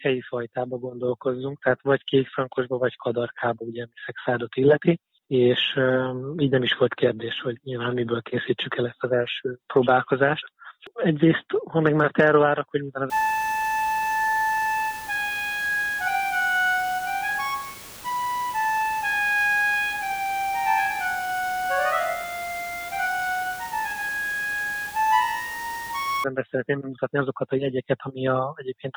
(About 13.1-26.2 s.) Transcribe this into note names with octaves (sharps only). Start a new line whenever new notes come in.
A5
G#5
F#5
G5
F#5
G5
G#5
C#6
B5
A5
G#5
G5
A#5
A5
G#5
G5
F#5
C#5
D5
D#5
E5
F5
G5
F#5
A#5
A5
G#5
G#5
A5
B5
A#5
C#6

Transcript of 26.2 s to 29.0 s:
ember szeretném mutatni azokat a jegyeket, ami a, egyébként